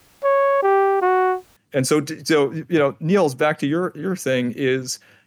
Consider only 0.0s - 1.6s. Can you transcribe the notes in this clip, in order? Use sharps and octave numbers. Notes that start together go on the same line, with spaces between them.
C#5
G4
F#4